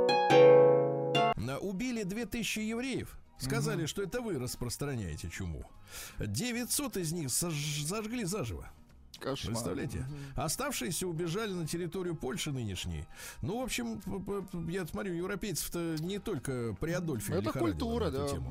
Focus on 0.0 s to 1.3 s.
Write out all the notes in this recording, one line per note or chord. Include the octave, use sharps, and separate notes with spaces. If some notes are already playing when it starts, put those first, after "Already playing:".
Already playing: F#3 B3
G#5
C#3 E3 A3 G5
A3 F5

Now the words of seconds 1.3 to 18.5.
Убили 2000 евреев. Сказали, что это вы распространяете чуму. 900 из них сож- зажгли заживо. Кошмар. Представляете? Оставшиеся убежали на территорию Польши нынешней. Ну, в общем, я смотрю, европейцев-то не только при Адольфе Это культура, да, тему.